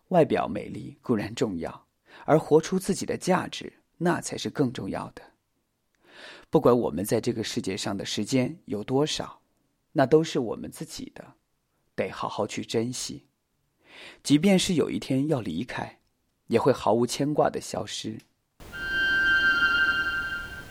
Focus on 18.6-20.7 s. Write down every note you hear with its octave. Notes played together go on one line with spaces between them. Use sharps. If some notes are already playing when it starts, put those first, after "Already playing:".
F6 G6